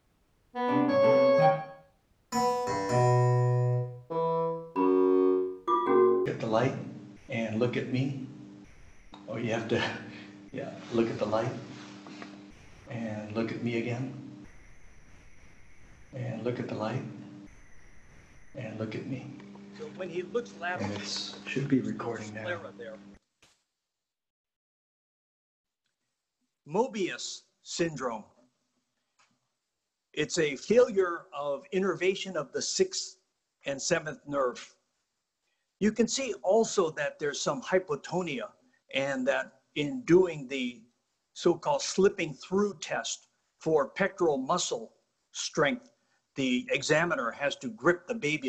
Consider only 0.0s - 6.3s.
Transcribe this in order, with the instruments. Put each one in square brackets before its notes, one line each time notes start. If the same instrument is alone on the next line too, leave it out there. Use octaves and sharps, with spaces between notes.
[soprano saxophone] B3
[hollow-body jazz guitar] C3 D4
[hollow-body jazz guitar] G#2 [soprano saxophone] C#5
[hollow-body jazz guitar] C3 B3 A4
D#3 D#5 G5
[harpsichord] B3
G2
B2
[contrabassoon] E3
[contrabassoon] F#2 [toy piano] B5
[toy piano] F4 D6
[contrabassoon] A#2 [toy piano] C#4 F#4 G#4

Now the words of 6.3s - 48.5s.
at the light and look at me. Oh, you have to, yeah, look at the light and look at me again. And look at the light and look at me. So when he looks And it should be recording now. there. Mobius syndrome. It's a failure of innervation of the sixth and seventh nerve. You can see also that there's some hypotonia, and that in doing the so called slipping through test for pectoral muscle strength, the examiner has to grip the baby